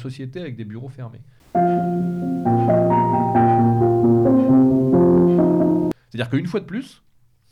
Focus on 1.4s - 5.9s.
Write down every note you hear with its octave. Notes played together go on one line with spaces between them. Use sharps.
F3 F5
F3
F3
C4
A#2 G5
F3 D#5
A#2 A#5
A#2 G5
A#2 G5
A#2
F4
A#2
C4
C3
C3
F3
F3
D#4
D#4